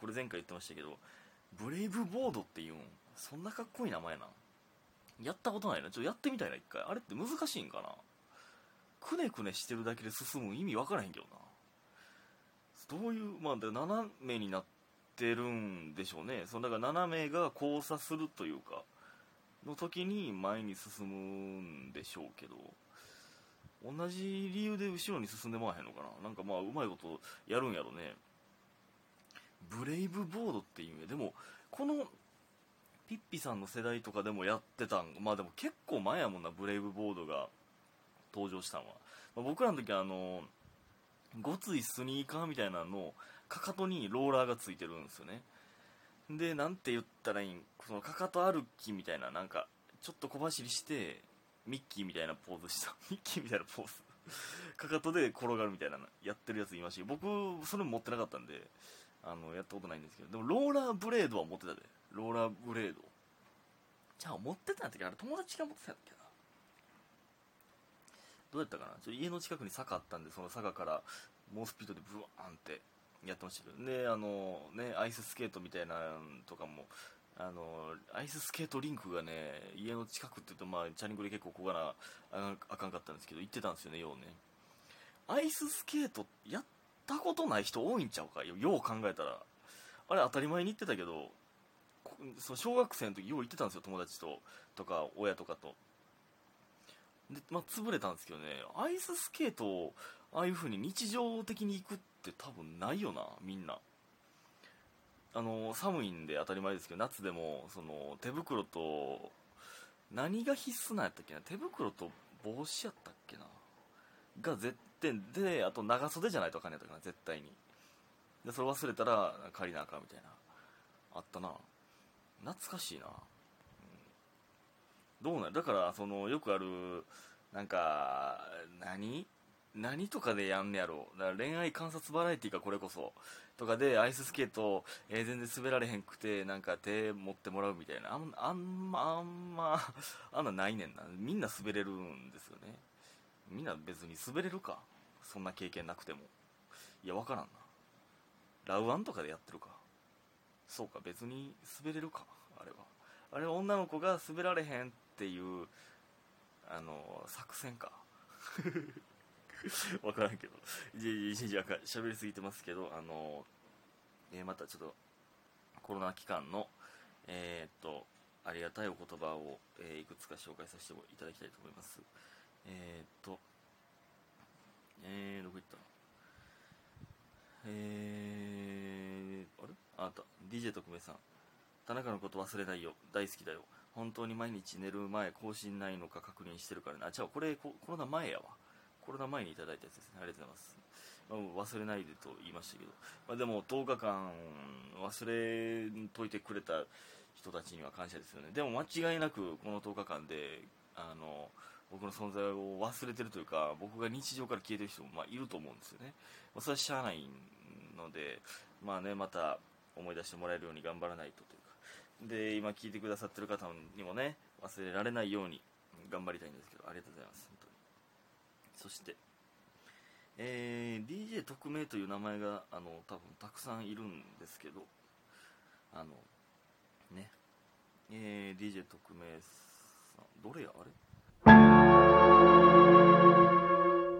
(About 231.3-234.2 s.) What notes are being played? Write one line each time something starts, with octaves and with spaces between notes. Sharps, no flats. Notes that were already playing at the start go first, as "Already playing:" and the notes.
D2 F3 F4 C#5 A5 G#6